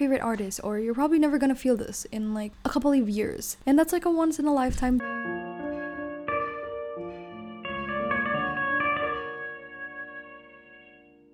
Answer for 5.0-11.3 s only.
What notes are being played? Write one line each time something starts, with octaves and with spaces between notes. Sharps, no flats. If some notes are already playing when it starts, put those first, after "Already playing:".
Already playing: A#3 C#5
F3
D4
D4
A#4 D5
D5
A#4
F3
A2
C#2 C#5
D5
A#3
C#5
D5
D3 C#5
C#5
D4
D5
D5
A#4 C#5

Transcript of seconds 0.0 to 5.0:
favorite artist or you're probably never going to feel this in like a couple of years. And that's like a once in a lifetime